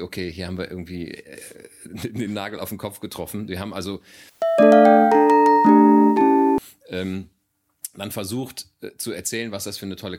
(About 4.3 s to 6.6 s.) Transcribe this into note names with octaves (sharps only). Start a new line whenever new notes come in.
E5
A3 D4 A4 D5
F5
G5
D4 A4 A#5
A#5
A#5
A3 D4 G4
C#4 E4 G4 A5